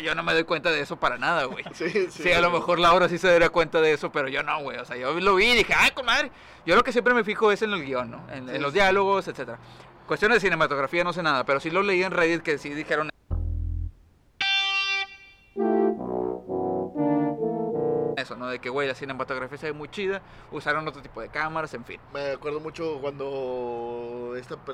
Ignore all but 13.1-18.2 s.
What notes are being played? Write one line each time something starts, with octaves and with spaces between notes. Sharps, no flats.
E1
G4
A3 E4 F4 G4
B1
F#2 B2 E3 F#3
D3 D#3 A#3 D4
E3 A3 A#3 A4
A#1 D3 E3 A#4